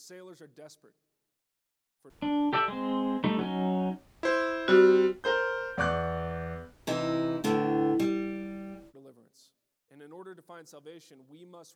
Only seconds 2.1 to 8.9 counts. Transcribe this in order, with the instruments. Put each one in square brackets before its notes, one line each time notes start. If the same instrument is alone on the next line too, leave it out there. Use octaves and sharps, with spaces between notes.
[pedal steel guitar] D4
G4 A4 D5 E5 G5
G#3 C4
G3 A3 D#4
F#3 C#4 D#4
[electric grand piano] E4 C5
[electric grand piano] G3 C4 [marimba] F#4
[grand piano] A#4 C5 G6
E2 D5 C#6 D6 F#6
[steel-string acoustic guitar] C3 E3 D#4 E4
A2 D3 B3
G3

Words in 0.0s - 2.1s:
sailors are desperate for